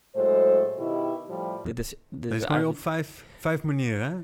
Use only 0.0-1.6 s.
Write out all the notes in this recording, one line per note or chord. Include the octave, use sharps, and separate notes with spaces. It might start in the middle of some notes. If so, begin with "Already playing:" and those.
A2 F#3 G#3 A4 C5
B2 D#3 E4 G4
A2 F3 G3